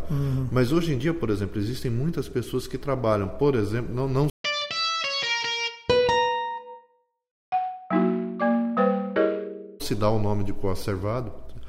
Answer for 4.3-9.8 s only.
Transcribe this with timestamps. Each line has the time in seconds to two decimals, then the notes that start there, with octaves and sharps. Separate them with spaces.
4.45 D5
4.71 E5
5.04 C#5
5.23 A#4
5.45 A#4
5.90 B4
6.09 A#5
7.52 F#5
7.90 F#3 A#3 D#4 E4 F#4
8.39 A#3 D5 D6
8.77 G3 B4 C5 G5
9.16 E4 G4 G#4 A#4 C#5 D#5